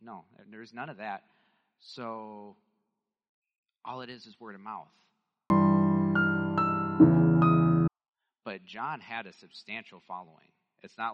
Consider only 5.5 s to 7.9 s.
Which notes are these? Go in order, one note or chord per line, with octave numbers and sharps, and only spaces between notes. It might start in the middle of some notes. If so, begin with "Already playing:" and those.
Already playing: G2 E3 G3 C6
F6
E6
E2 C#3 E3
D#6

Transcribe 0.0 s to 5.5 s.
No, there's none of that. So all it is is word of mouth.